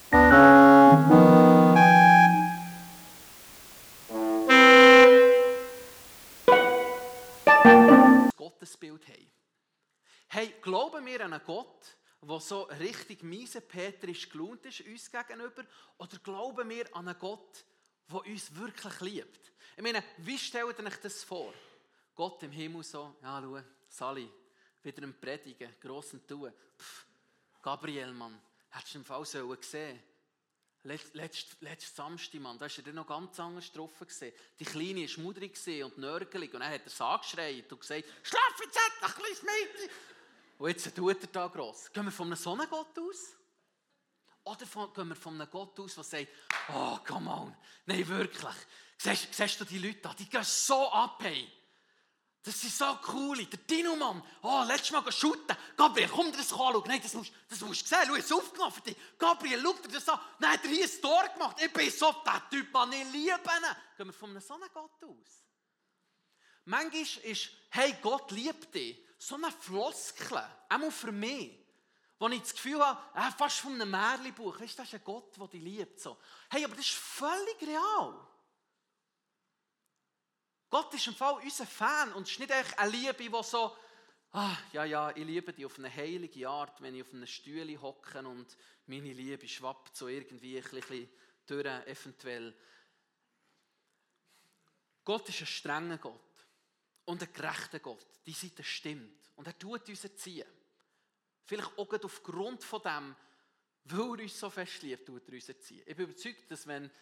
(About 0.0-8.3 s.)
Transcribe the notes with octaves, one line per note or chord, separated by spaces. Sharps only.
G#1 D2 B3 D4 A#6
C#3 C#4 G#5 E6 F#6
D#3 C4
D#3 F3 B3 D#4
G5 G#5
A2
C4 B4
B4 F#5
D5 A5
A#3 G5 A5
C4 D4 D5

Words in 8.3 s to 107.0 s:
Gottesbild haben. Hey, glauben wir an einen Gott, der so richtig miesepetrisch gelohnt ist uns gegenüber? Oder glauben wir an einen Gott, der uns wirklich liebt? Ich meine, wie stellt ihr euch das vor? Gott im Himmel so, ja, schau, Sally, wieder ein Predigen, grossen Tun. Pff, Gabriel, Mann, hättest du im Fall sollen sehen Letzten letzt Samstag, Mann, da war er noch ganz anders getroffen. Die Kleine war schmudrig und nörgelig. Und dann hat er es angeschreit und gesagt, schlaf jetzt endlich, kleines Mädchen. Und jetzt tut er da gross. Gehen wir von einem Sonnengott aus? Oder von, gehen wir von einem Gott aus, der sagt, oh, come on, nein, wirklich. Siehst, siehst du die Leute da, die gehen so ab, hey. Das sind so cool. Der Dino-Mann, oh, letztes Mal shooten. Gabriel, komm dir das anschauen. Nein, das musst, das musst du sehen. Schau, es aufgenommen für dich. Gabriel, schau dir das an. Nein, hat er hier ein Tor gemacht. Ich bin so der Typ, man, ich liebe ihn. Gehen wir von einem so einem Gott aus. Manchmal ist, hey, Gott liebt dich, so eine Floskel, auch für mich, wo ich das Gefühl habe, äh, fast von einem Märchenbuch, weißt, das ist ein Gott, der dich liebt. So. Hey, aber das ist völlig real. Gott ist im Fall unser Fan und es ist nicht echt eine Liebe, die so, ah, ja, ja, ich liebe dich auf eine heilige Art, wenn ich auf einem Stuhl hocke und meine Liebe schwappt so irgendwie ein bisschen durch, eventuell. Gott ist ein strenger Gott und ein gerechter Gott. Die Seite stimmt. Und er tut uns erziehen. Vielleicht auch aufgrund von dem, weil er uns so fest liebt, tut er uns erziehen. Ich bin überzeugt, dass wenn,